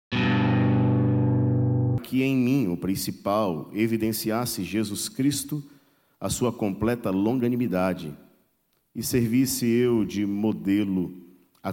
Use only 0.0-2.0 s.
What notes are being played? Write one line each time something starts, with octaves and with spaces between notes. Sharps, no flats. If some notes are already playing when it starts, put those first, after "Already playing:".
G2 B2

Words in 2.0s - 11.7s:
que em mim, o principal, evidenciasse Jesus Cristo a sua completa longanimidade e servisse eu de modelo a